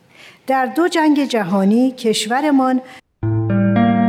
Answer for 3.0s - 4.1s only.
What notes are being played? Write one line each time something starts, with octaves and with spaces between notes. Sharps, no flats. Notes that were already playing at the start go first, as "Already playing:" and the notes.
A2
G3
A#3